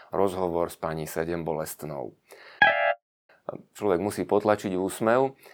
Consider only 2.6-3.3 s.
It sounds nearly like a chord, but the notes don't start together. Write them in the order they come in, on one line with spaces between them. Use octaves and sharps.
G#5 G5 E5 D5 F5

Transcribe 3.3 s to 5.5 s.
Človek musí potlačiť úsmev,